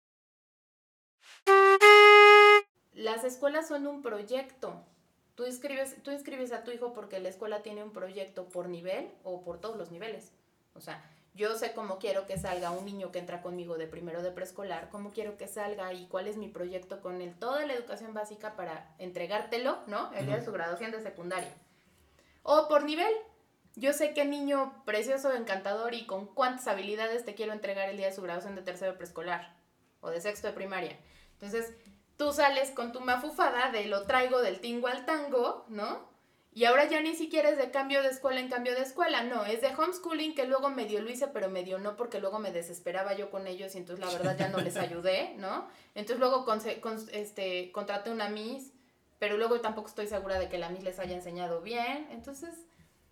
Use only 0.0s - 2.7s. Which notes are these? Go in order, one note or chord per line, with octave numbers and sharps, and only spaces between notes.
G4
G#4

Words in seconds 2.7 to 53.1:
las escuelas son un proyecto. Tú inscribes, tú inscribes a tu hijo porque la escuela tiene un proyecto por nivel o por todos los niveles. O sea, yo sé cómo quiero que salga un niño que entra conmigo de primero de preescolar, cómo quiero que salga y cuál es mi proyecto con él, toda la educación básica para entregártelo, ¿no? El día de su graduación de secundaria. O por nivel. Yo sé qué niño precioso, encantador y con cuántas habilidades te quiero entregar el día de su graduación de tercero de preescolar o de sexto de primaria. Entonces, tú sales con tu mafufada de lo traigo del tingo al tango, ¿no? Y ahora ya ni siquiera es de cambio de escuela en cambio de escuela, no, es de homeschooling que luego medio lo hice, pero medio no, porque luego me desesperaba yo con ellos y entonces la verdad ya no les ayudé, ¿no? Entonces luego con, este, contraté una Miss, pero luego tampoco estoy segura de que la Miss les haya enseñado bien, entonces,